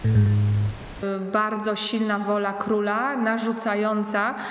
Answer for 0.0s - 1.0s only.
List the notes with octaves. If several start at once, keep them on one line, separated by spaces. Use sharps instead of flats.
A2
G#2
G#2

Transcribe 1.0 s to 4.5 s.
bardzo silna wola króla narzucająca,